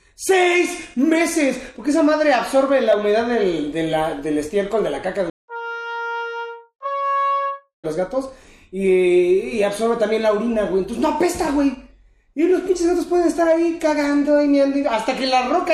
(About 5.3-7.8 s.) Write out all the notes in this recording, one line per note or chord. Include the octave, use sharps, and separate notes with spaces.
A#4
C#5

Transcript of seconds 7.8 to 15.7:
los gatos. Y, y absorbe también la orina, güey. Entonces no apesta, güey. Y los pinches gatos pueden estar ahí cagando y meando y- hasta que la roca